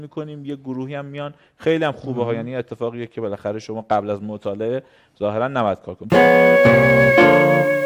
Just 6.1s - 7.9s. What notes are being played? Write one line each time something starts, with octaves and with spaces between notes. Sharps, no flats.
F3 G#3 B3 C#5
C2 A#2 G3 C4
D3 F3 A#3 D4 F4